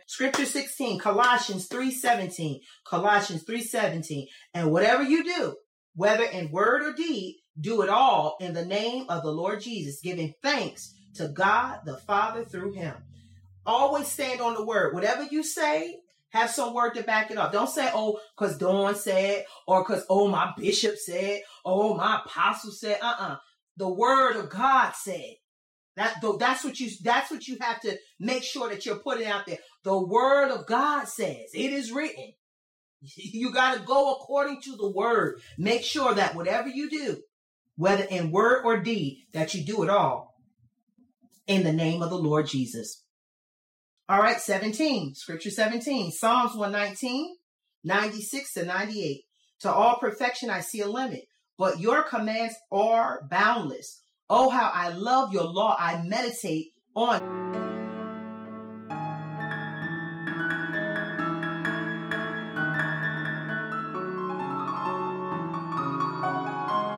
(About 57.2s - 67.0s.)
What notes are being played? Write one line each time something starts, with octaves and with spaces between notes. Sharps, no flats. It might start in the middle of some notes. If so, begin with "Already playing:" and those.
Already playing: A2 F#3 A3 A5
A3
A3
A3
D#3 G#5
A3 A6
G#6
E3 A6
E3 G#6
F#6
G#6
G#3 A6
G#6
E3 E6
G#6
A3 G#6
A3 G#6
D#3 F#6
A6
G#6
A3 A6
A6
G#6
A3 F#6
E6
F#3 C#6
C6
G#5
C#3 A5
E6
D#6
C#6
C6
F#3 A5
E3 A5
C#6
C#6
C#3 D#6
C#6
C#3 F#5
G#5
G#3 C6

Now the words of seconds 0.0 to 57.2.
Scripture 16, Colossians 3:17. Colossians 3:17. And whatever you do, whether in word or deed, do it all in the name of the Lord Jesus, giving thanks to God the Father through him. Always stand on the word. Whatever you say, have some word to back it up. Don't say, oh, cause Dawn said, or cause, oh, my bishop said, oh, my apostle said, uh-uh. The word of God said. That though that's what you that's what you have to make sure that you're putting out there. The word of God says it is written. You got to go according to the word. Make sure that whatever you do, whether in word or deed, that you do it all in the name of the Lord Jesus. All right, 17, scripture 17, Psalms 119, 96 to 98. To all perfection, I see a limit, but your commands are boundless. Oh, how I love your law. I meditate on